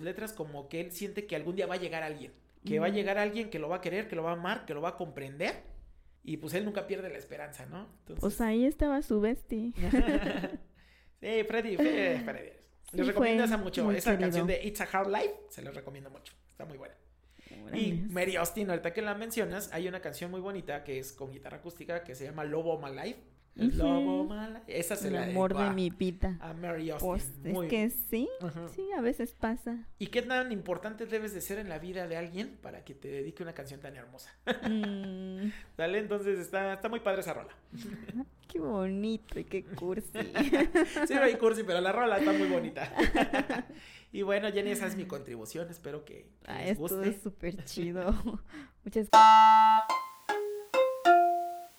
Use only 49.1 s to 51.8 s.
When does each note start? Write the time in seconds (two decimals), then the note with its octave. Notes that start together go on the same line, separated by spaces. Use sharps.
49.13 A3
49.89 C6
50.29 G#4
50.74 C5
51.05 F4